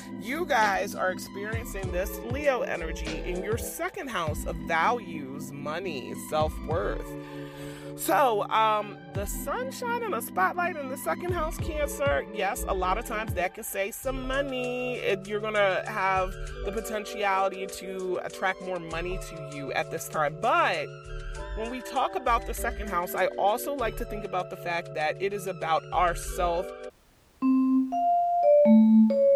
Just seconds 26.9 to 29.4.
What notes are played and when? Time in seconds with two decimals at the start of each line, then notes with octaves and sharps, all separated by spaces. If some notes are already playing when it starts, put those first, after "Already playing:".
27.42 C4
27.92 F5
28.43 D5
28.65 A3
29.10 C#5